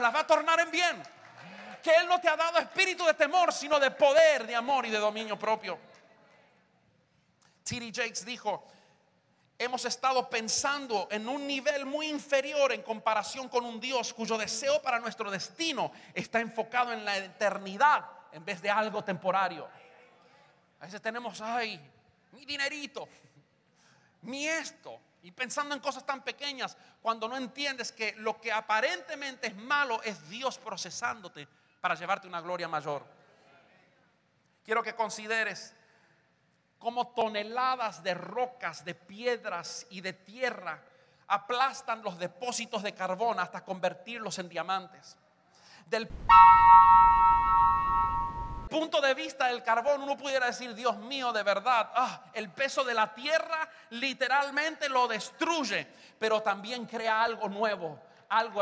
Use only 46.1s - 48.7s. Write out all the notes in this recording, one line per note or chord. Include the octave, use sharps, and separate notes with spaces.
A#5 C#6 E6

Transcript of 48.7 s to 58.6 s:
punto de vista del carbón, uno pudiera decir, Dios mío, de verdad, ah, el peso de la tierra literalmente lo destruye, pero también crea algo nuevo, algo